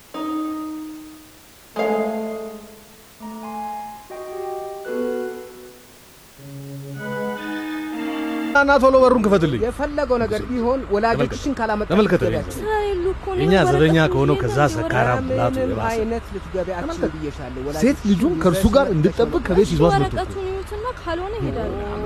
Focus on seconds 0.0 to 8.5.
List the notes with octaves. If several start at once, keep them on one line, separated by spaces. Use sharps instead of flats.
D#4
G#3 A3 F5
A3 A#5
G#5 C6
F#4 D#5 G5
G4
B3 F#4 A4 B4 F#6
C#3
G#3 B4 F#5
D#4 G#5 A6
A#3 C#4 D#4 F5 A5